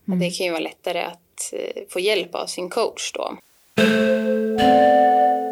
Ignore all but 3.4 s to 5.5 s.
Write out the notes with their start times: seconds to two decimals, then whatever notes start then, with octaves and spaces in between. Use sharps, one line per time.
3.78 A3 C5
4.58 B3 C4 D5 F#5